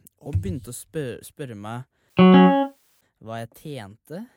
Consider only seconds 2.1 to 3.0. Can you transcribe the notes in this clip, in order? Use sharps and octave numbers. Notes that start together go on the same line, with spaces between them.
F#3
C#4